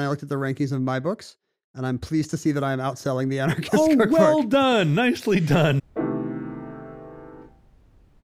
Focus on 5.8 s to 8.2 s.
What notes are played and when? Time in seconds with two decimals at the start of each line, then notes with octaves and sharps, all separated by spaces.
5.96 C3 D#3 E3 A3 B3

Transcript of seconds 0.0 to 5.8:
I looked at the rankings of my books and I'm pleased to see that I'm outselling the anarchist Oh, cookbook. well done, nicely done.